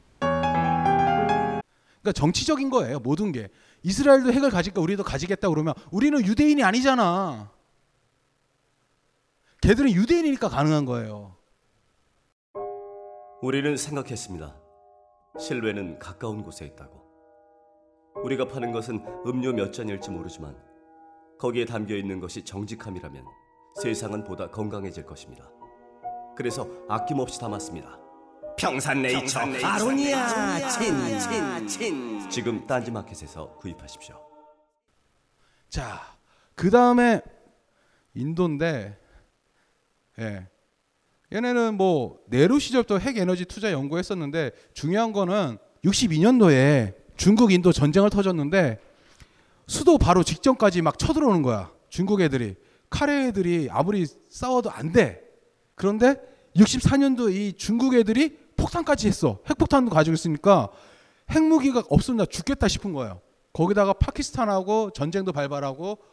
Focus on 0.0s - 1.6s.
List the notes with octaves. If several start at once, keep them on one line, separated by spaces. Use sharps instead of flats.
E2 C#5
G#5
E3
G5
C3 G5
G5
F5
G#3
G#5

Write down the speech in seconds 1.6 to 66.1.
그러니까 정치적인 거예요. 모든 게. 이스라엘도 핵을 가질까 우리도 가지겠다 그러면 우리는 유대인이 아니잖아. 걔들은 유대인이니까 가능한 거예요. 우리는 생각했습니다. 실외는 가까운 곳에 있다고. 우리가 파는 것은 음료 몇 잔일지 모르지만 거기에 담겨 있는 것이 정직함이라면 세상은 보다 건강해질 것입니다. 그래서 아낌없이 담았습니다. 평산네이처, 아로니아 친친친 지금 딴지마켓에서 구입하십시오. 자, 그 다음에 인도인데, 예. 얘네는 뭐 네로 시절부터 핵 에너지 투자 연구했었는데 중요한 거는 62년도에 중국 인도 전쟁을 터졌는데 수도 바로 직전까지 막 쳐들어오는 거야. 중국 애들이 카레 애들이 아무리 싸워도 안 돼. 그런데 64년도 이 중국 애들이 폭탄까지 했어. 핵폭탄도 가지고 있으니까 핵무기가 없으면 나 죽겠다 싶은 거예요. 거기다가 파키스탄하고 전쟁도 발발하고